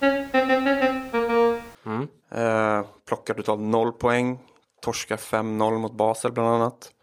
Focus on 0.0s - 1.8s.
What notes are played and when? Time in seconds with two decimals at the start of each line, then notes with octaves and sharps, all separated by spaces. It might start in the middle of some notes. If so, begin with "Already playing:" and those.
0.02 C#4
0.34 C4
0.49 C4
0.66 C#4
0.81 C4
1.13 A#3
1.29 A#3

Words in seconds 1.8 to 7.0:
Mm. Eh, plockar totalt noll poäng. Torskar 5-0 mot Basel bland annat.